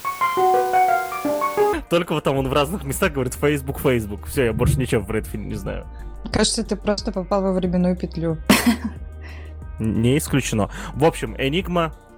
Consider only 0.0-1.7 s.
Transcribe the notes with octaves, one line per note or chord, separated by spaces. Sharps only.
C#6
C6
F#4
B4
F#5
F5
D6
D4
C#6
G#4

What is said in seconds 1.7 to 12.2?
только вот там он в разных местах говорит Facebook, Facebook. Все, я больше ничего про этот фильм не знаю. Кажется, ты просто попал во временную петлю. Не исключено. В общем, Enigma,